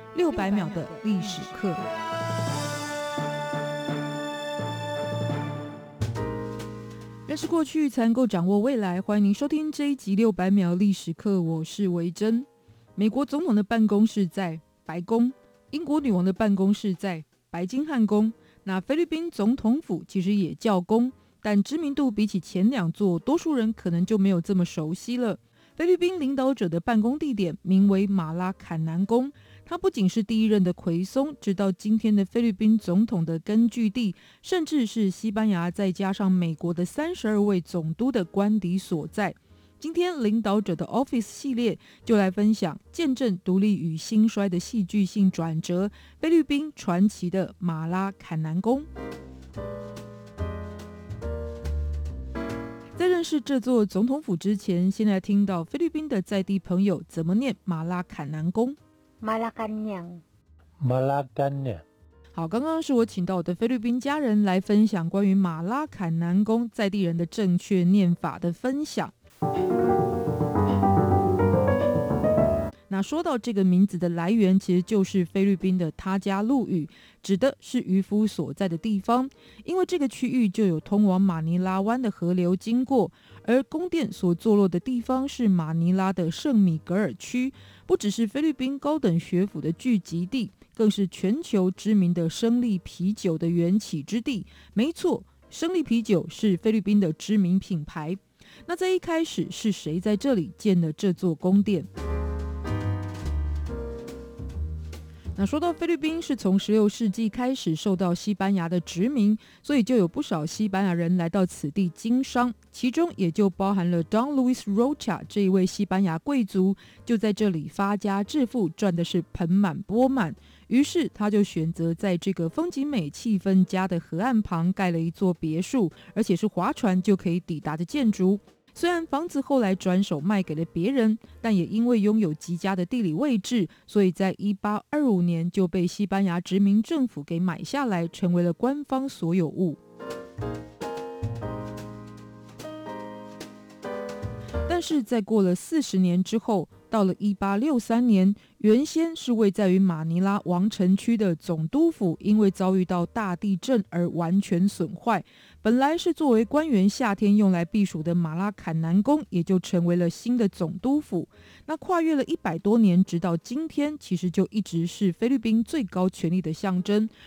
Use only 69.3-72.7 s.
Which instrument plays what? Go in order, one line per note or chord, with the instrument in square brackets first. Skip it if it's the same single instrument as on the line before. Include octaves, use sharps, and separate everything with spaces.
[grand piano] D3 G4
F#3 F#4
A#3 F4
F#4
A#3 G4
D3
A#3
D3
D3
G2 G#4
G2
G2 G4
D3 F#4
G2 G4
F#3
G2 A#4
D3 C5
B3 C#5
B3 D5
D3
D2
D2 D#5
D2 E5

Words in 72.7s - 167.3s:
那说到这个名字的来源，其实就是菲律宾的他加禄语，指的是渔夫所在的地方。因为这个区域就有通往马尼拉湾的河流经过，而宫殿所坐落的地方是马尼拉的圣米格尔区，不只是菲律宾高等学府的聚集地，更是全球知名的胜利啤酒的缘起之地。没错，胜利啤酒是菲律宾的知名品牌。那在一开始是谁在这里建了这座宫殿？那说到菲律宾，是从十六世纪开始受到西班牙的殖民，所以就有不少西班牙人来到此地经商，其中也就包含了 Don Luis Rocha 这一位西班牙贵族，就在这里发家致富，赚的是盆满钵满。于是他就选择在这个风景美、气氛佳的河岸旁盖了一座别墅，而且是划船就可以抵达的建筑。虽然房子后来转手卖给了别人，但也因为拥有极佳的地理位置，所以在一八二五年就被西班牙殖民政府给买下来，成为了官方所有物。但是在过了四十年之后，到了一八六三年，原先是位在于马尼拉王城区的总督府，因为遭遇到大地震而完全损坏。本来是作为官员夏天用来避暑的马拉坎南宫，也就成为了新的总督府。那跨越了一百多年，直到今天，其实就一直是菲律宾最高权力的象征。